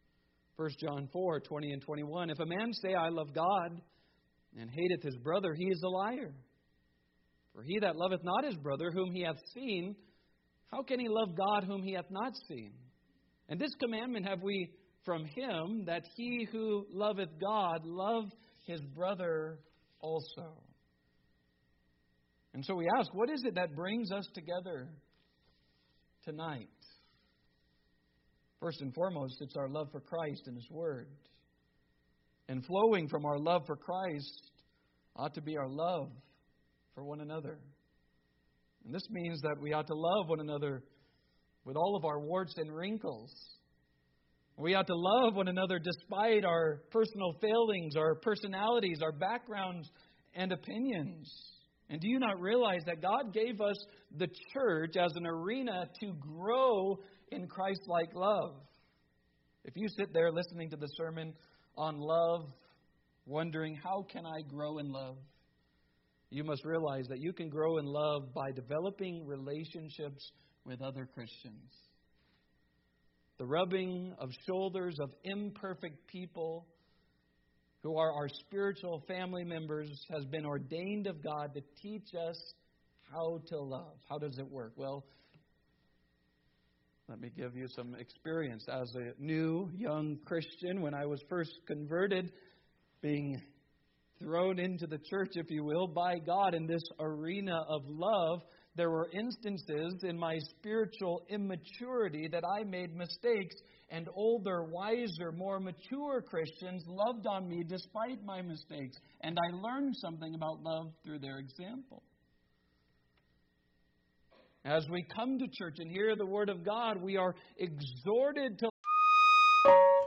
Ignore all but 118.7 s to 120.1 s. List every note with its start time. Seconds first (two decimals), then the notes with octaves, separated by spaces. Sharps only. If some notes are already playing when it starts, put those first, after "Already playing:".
118.87 D#6
119.65 C#5 A#5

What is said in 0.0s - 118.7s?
1 John 4 20 and 21. If a man say, I love God, and hateth his brother, he is a liar. For he that loveth not his brother, whom he hath seen, how can he love God whom he hath not seen? And this commandment have we from him, that he who loveth God love his brother also. And so we ask, what is it that brings us together tonight? First and foremost, it's our love for Christ and His Word. And flowing from our love for Christ ought to be our love for one another. And this means that we ought to love one another with all of our warts and wrinkles. We ought to love one another despite our personal failings, our personalities, our backgrounds, and opinions. And do you not realize that God gave us the church as an arena to grow in Christ like love? If you sit there listening to the sermon on love, wondering, how can I grow in love? You must realize that you can grow in love by developing relationships with other Christians. The rubbing of shoulders of imperfect people who are our spiritual family members, has been ordained of God to teach us how to love. How does it work? Well, let me give you some experience. As a new young Christian, when I was first converted, being thrown into the church, if you will, by God in this arena of love, there were instances in my spiritual immaturity that I made mistakes, and older, wiser, more mature Christians loved on me despite my mistakes. And I learned something about love through their example. As we come to church and hear the Word of God, we are exhorted to